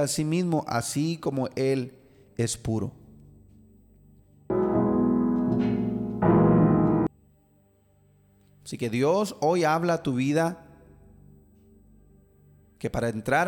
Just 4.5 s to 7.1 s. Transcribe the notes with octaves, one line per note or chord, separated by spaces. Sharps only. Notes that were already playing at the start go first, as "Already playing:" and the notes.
Already playing: B1 B2 F#3 G#3 B3 E4
B1 B2 G#3 B3 E4
B1 A#2 G#3
B1 A#2 E3 G#3
D#3